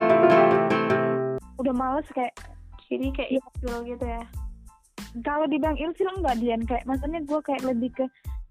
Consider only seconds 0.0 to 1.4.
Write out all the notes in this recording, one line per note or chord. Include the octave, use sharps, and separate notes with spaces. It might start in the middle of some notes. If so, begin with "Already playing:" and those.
Already playing: E3 A3 C4 F4
C3 E4
F4
E3 A3 C4
G4
C3
E3 A3 C4
C3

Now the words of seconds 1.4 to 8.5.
udah males kayak Jadi kayak Iya. ilfil gitu ya. kalau dibilang ilfil enggak Dian kayak maksudnya gue kayak lebih ke